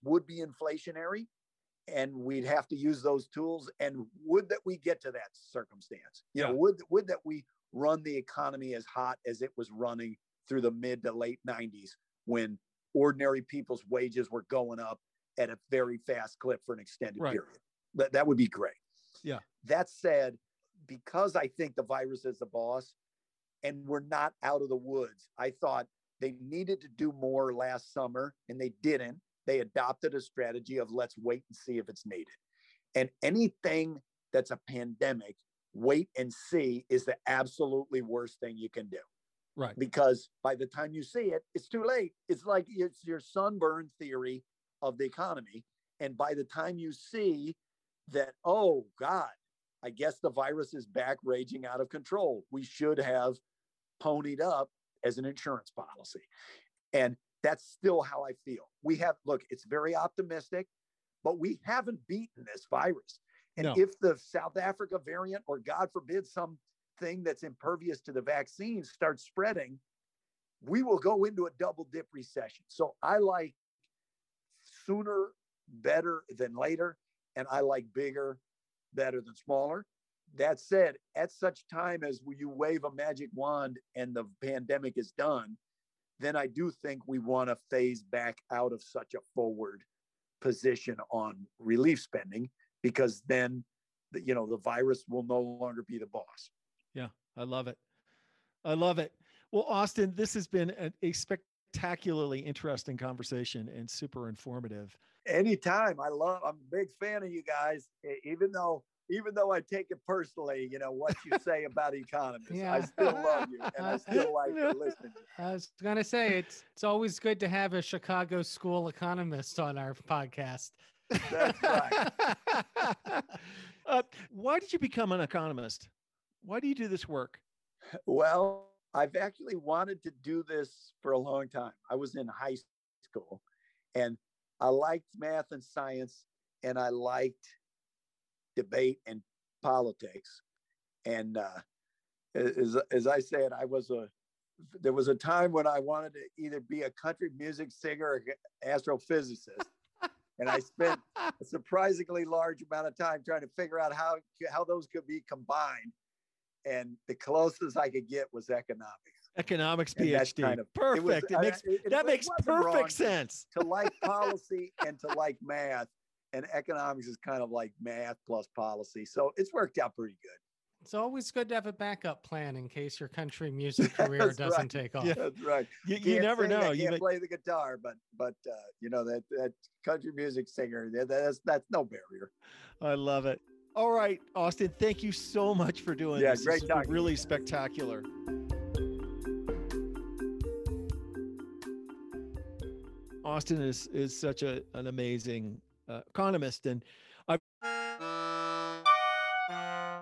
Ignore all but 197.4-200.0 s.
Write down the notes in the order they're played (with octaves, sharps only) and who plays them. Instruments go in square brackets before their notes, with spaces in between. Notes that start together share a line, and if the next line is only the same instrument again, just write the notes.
[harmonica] A#3 G#5 F6
E3 D5 E6
[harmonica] D#5 [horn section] F#5 [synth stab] D6
[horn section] F3 [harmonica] F#5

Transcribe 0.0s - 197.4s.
would be inflationary, and we'd have to use those tools. And would that we get to that circumstance? You yeah. know, would would that we run the economy as hot as it was running through the mid to late 90s when ordinary people's wages were going up at a very fast clip for an extended right. period. That, that would be great. Yeah. That said, because I think the virus is the boss and we're not out of the woods, I thought they needed to do more last summer and they didn't. They adopted a strategy of let's wait and see if it's needed. And anything that's a pandemic, wait and see is the absolutely worst thing you can do. Right. Because by the time you see it, it's too late. It's like it's your sunburn theory of the economy. And by the time you see that, oh God, I guess the virus is back raging out of control. We should have ponied up as an insurance policy. And that's still how I feel. We have, look, it's very optimistic, but we haven't beaten this virus. And no. if the South Africa variant, or God forbid, something that's impervious to the vaccine starts spreading, we will go into a double dip recession. So I like sooner better than later, and I like bigger better than smaller. That said, at such time as you wave a magic wand and the pandemic is done, then I do think we want to phase back out of such a forward position on relief spending because then the, you know the virus will no longer be the boss. Yeah, I love it. I love it. Well, Austan, this has been a, a spectacularly interesting conversation and super informative. Anytime. I love, I'm a big fan of you guys, even though even though I take it personally, you know, what you say about economists, yeah. I still love you and I still like to listen. I was gonna say it's it's always good to have a Chicago school economist on our podcast. That's right. uh, why did you become an economist? Why do you do this work? Well, I've actually wanted to do this for a long time. I was in high school and I liked math and science and I liked debate and politics. And uh, as, as I said, I was a, there was a time when I wanted to either be a country music singer or astrophysicist. and I spent a surprisingly large amount of time trying to figure out how, how those could be combined. And the closest I could get was economics. Economics PhD. Kind of, perfect. It, was, it makes, it, that makes perfect sense. To like policy and to like math and economics is kind of like math plus policy. So it's worked out pretty good. It's always good to have a backup plan in case your country music career doesn't right. take off. Yeah, that's right. You, you never know. you can't play the guitar, but but uh, you know that that country music singer that's that's no barrier. I love it. All right, Austan. Thank you so much for doing yeah, this. Great this really spectacular. Austan is is such a an amazing uh, economist, and I've